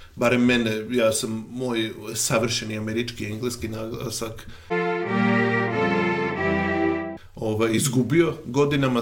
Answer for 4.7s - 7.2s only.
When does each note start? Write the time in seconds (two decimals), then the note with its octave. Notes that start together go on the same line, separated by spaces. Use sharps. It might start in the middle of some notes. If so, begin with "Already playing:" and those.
Already playing: F3 F4 A4
5.07 A#2 G3 A#3 G4 A#4
5.71 F2 C#3 G3 A#3 F4 A4
6.35 F2 E3 G3 E4 G4